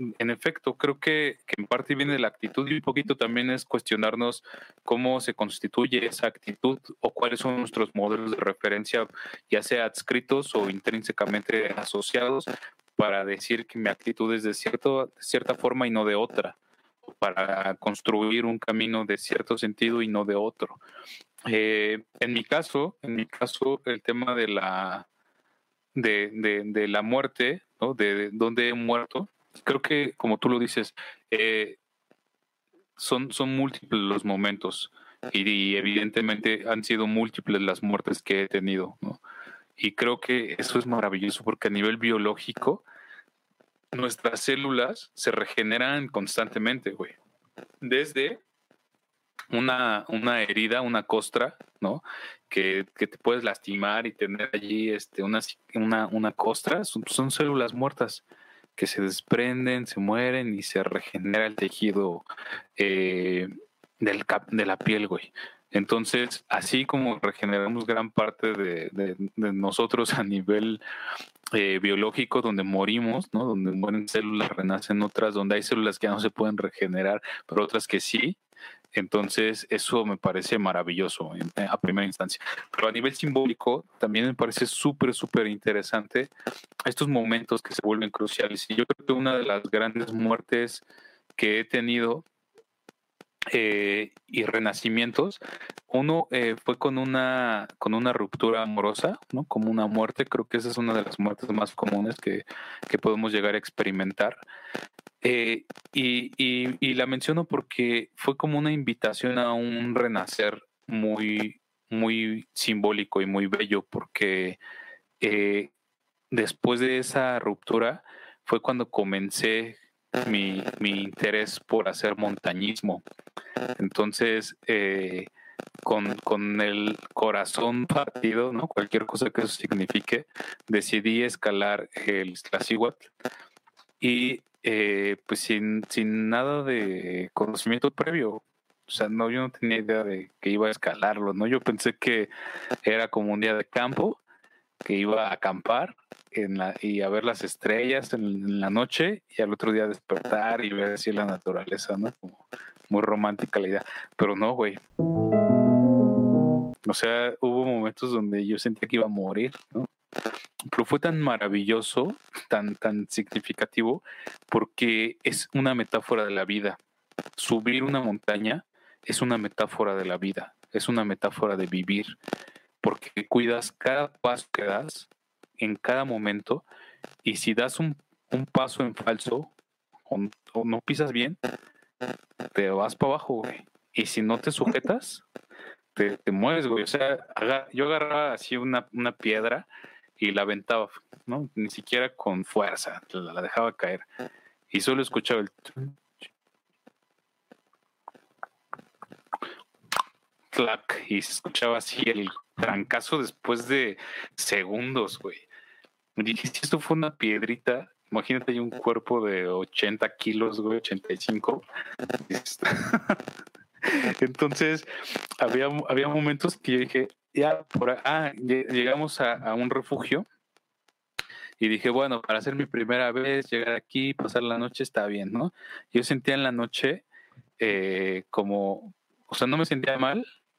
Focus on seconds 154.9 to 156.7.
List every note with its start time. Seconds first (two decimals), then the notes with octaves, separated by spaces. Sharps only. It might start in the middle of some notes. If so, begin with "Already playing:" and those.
154.99 E3
155.15 A2
155.32 G#3 E5
155.49 B2
155.66 B2
155.83 C4
155.99 G#3
156.17 B2
156.33 D#3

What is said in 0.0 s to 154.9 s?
En efecto, creo que, en parte viene la actitud y un poquito también es cuestionarnos cómo se constituye esa actitud o cuáles son nuestros modelos de referencia, ya sea adscritos o intrínsecamente asociados, para decir que mi actitud es de, cierto, de cierta forma y no de otra para construir un camino de cierto sentido y no de otro. Eh, en mi caso, en mi caso, el tema de la de, la muerte, ¿no? de, dónde he muerto, creo que como tú lo dices, eh, son, son múltiples los momentos y, evidentemente han sido múltiples las muertes que he tenido, Y creo que eso es maravilloso porque a nivel biológico, nuestras células se regeneran constantemente, güey. Desde una, una herida, una costra, ¿no? Que, te puedes lastimar y tener allí este, una, una, una costra, son, células muertas que se desprenden, se mueren y se regenera el tejido eh, del de la piel, güey. Entonces, así como regeneramos gran parte de, de, nosotros a nivel eh, biológico, donde morimos, ¿no? Donde mueren células, renacen otras, donde hay células que ya no se pueden regenerar, pero otras que sí. Entonces, eso me parece maravilloso a primera instancia. Pero a nivel simbólico, también me parece súper, súper interesante estos momentos que se vuelven cruciales. Y yo creo que una de las grandes muertes que he tenido eh, y renacimientos. Uno eh, fue con una, con una ruptura amorosa, ¿no? Como una muerte. Creo que esa es una de las muertes más comunes que, podemos llegar a experimentar. Eh, y, y, la menciono porque fue como una invitación a un renacer muy, muy simbólico y muy bello, porque después de esa ruptura fue cuando comencé mi, mi interés por hacer montañismo. Entonces, eh, con, con, el corazón partido, ¿no? Cualquier cosa que eso signifique, decidí escalar el Tlacihuatl y eh, pues sin, sin nada de conocimiento previo. O sea, no, yo no tenía idea de que iba a escalarlo, ¿no? Yo pensé que era como un día de campo que iba a acampar en la, y a ver las estrellas en, la noche y al otro día despertar y ver así la naturaleza, ¿no? Como muy romántica la idea. Pero no, güey.